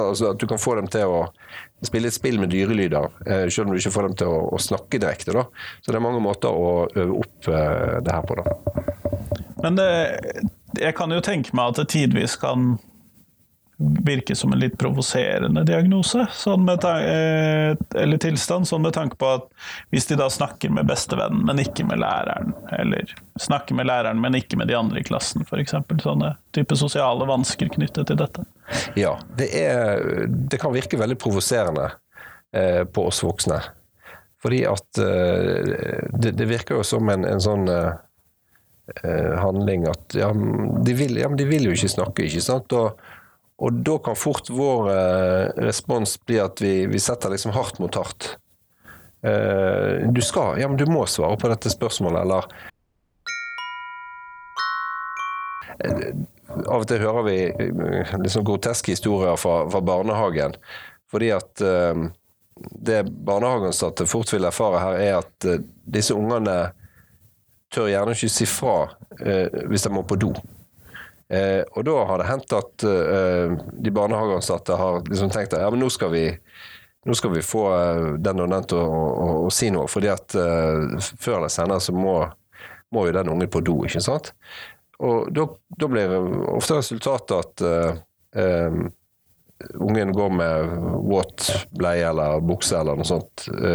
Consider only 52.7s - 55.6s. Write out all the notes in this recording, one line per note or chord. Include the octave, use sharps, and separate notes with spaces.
F6 A#6 C#7 D7
B5
C6 C#6 E6 F#6 A#6
C#6 D7